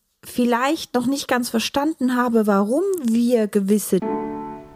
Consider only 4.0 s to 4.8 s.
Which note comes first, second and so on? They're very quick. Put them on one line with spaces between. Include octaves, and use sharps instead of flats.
A3 F#3 D3